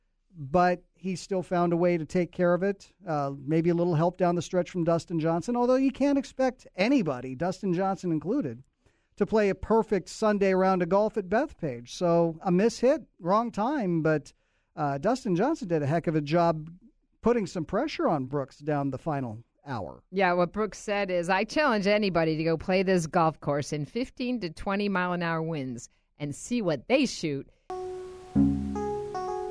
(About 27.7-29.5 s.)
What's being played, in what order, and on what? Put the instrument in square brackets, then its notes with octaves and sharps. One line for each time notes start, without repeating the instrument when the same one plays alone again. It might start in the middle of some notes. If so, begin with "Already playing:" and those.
Already playing: [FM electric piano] F#4
[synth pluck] D#2 C#3 G#3 C#4
[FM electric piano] G#4
F#4
G#4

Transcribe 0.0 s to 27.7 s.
but he still found a way to take care of it. Uh, maybe a little help down the stretch from Dustin Johnson, although you can't expect anybody, Dustin Johnson included, to play a perfect Sunday round of golf at Bethpage. So a miss hit, wrong time, but uh, Dustin Johnson did a heck of a job putting some pressure on Brooks down the final hour. Yeah, what Brooks said is I challenge anybody to go play this golf course in 15 to 20 mile an hour winds and see what they shoot.